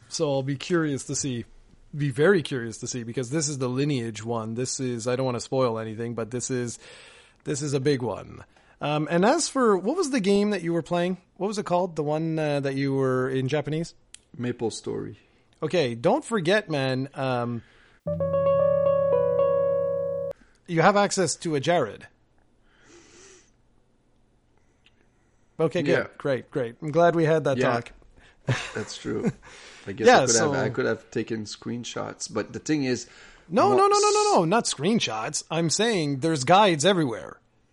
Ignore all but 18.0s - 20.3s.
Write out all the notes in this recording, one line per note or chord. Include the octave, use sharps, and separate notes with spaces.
F#2 E3 D5
C#5
C#5
C#5
D5
C#5
B4
C#5